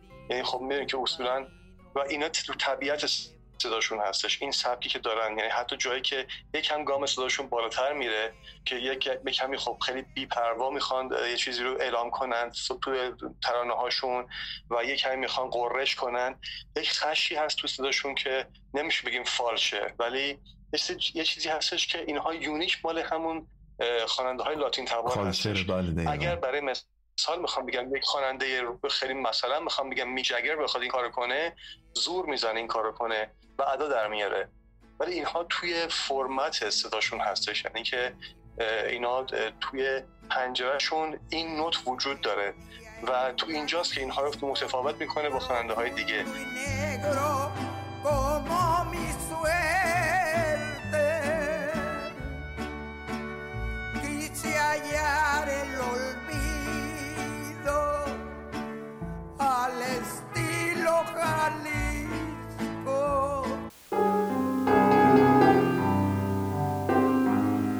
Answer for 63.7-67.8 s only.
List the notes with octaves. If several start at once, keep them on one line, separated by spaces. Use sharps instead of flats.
G3 G#4
C4
C2 G#4
G#4
C3
G#4
F3 G4
G2
G2
D3
C4 G4
G#2